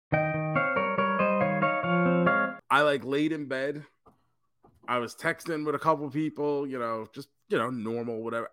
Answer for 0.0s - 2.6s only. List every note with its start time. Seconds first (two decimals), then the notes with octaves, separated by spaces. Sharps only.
0.12 D#3 D#5 G5
0.34 D#3
0.55 C4 C#5 F5
0.76 G3 A#4 C#5
0.98 G3 A#4 C#5
1.19 G3 C5 D#5
1.41 D#3 C#5 F5
1.62 D#4 C#5 F5
1.83 F3 C#5 F5
2.06 C4
2.26 G#3 C#5 F5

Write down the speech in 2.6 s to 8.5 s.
I like laid in bed. I was texting with a couple people, you know, just you know, normal, whatever.